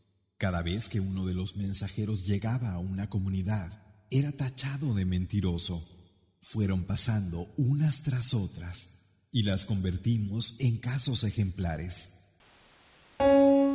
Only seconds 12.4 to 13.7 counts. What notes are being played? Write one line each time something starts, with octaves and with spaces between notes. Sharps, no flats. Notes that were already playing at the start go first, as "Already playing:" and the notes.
C#4